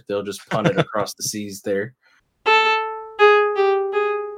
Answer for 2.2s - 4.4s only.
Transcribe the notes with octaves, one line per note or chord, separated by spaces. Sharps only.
A4
G#4
G4
G#4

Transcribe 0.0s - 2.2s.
They'll just punt it across the seas there.